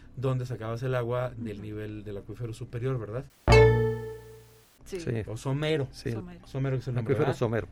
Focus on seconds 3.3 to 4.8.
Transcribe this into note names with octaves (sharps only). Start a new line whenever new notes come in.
A#1 A#2 A4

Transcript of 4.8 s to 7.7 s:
Sí. O somero. Sí. Somero. que es el nombre, Acuífero somero.